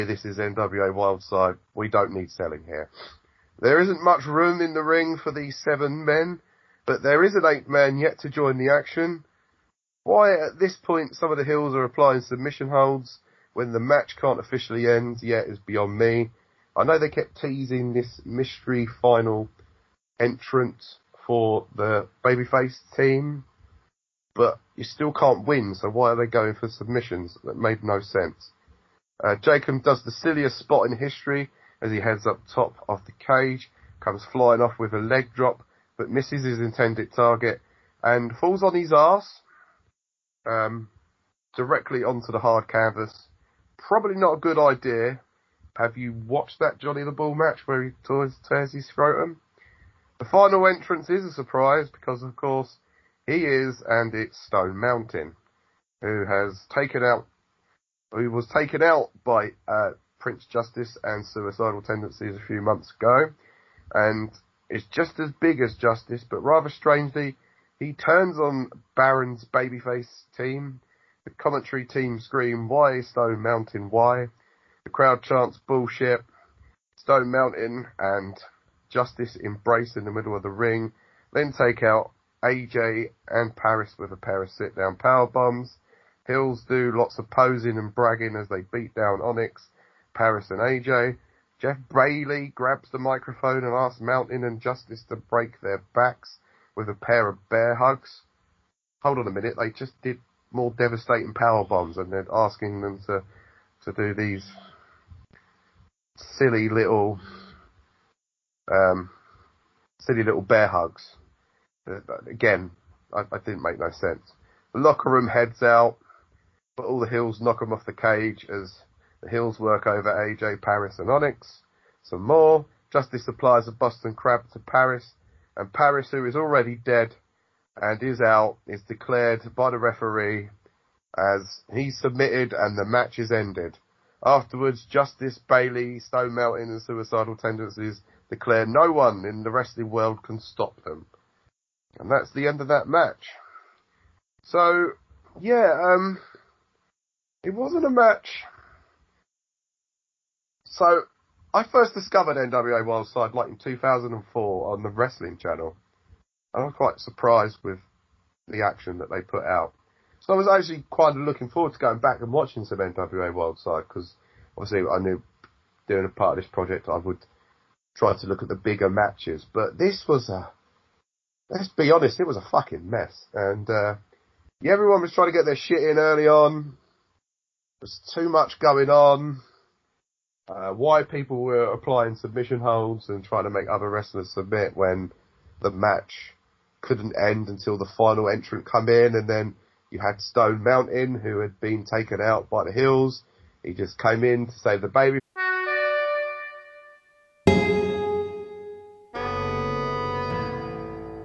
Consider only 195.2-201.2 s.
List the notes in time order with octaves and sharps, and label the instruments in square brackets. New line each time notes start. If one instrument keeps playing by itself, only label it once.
[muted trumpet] F#4
D5
[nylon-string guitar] G#4
[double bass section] F#1 C3 [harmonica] B3 [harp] G4 A4 C#5
[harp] A1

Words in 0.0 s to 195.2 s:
this is NWA Wildside. We don't need selling here. There isn't much room in the ring for these seven men, but there is an eighth man yet to join the action. Why at this point some of the heels are applying submission holds when the match can't officially end yet is beyond me. I know they kept teasing this mystery final entrant for the babyface team, but you still can't win, so why are they going for submissions? That made no sense. Uh, Jacob does the silliest spot in history as he heads up top of the cage, comes flying off with a leg drop, but misses his intended target and falls on his ass um, directly onto the hard canvas. Probably not a good idea. Have you watched that Johnny the Bull match where he tears, tears his scrotum? The final entrance is a surprise because, of course, he is, and it's Stone Mountain, who has taken out who was taken out by uh, Prince Justice and Suicidal Tendencies a few months ago, and is just as big as Justice, but rather strangely, he turns on Behrens' babyface team. The commentary team scream, "Why Stone Mountain? Why?" The crowd chants bullshit. Stone Mountain and Justice embrace in the middle of the ring, then take out AJ and Paris with a pair of sit down power bombs. heels do lots of posing and bragging as they beat down Onyx, Paris and AJ. Jeff Bailey grabs the microphone and asks Mountain and Justice to break their backs with a pair of bear hugs. Hold on a minute, they just did more devastating power bombs and they're asking them to to do these silly little um, silly little bear hugs. Again, I, I didn't make no sense. The locker room heads out but all the heels knock them off the cage as the heels work over AJ, Paris and Onyx. Some more. Justice supplies a Boston Crab to Paris, and Paris, who is already dead and is out, is declared by the referee as he submitted and the match is ended. Afterwards, Justice, Bailey, Stone Mountain and Suicidal Tendencies declare no one in the wrestling world can stop them. And that's the end of that match. So, yeah, um, it wasn't a match. So, I first discovered NWA Wildside like in 2004 on the Wrestling Channel. I was quite surprised with the action that they put out. So I was actually quite looking forward to going back and watching some NWA Wildside because obviously I knew doing a part of this project I would try to look at the bigger matches. But this was a, let's be honest, it was a fucking mess. And, uh, yeah, everyone was trying to get their shit in early on. There's too much going on. Uh, why people were applying submission holds and trying to make other wrestlers submit when the match couldn't end until the final entrant come in and then you had Stone Mountain who had been taken out by the heels. He just came in to save the baby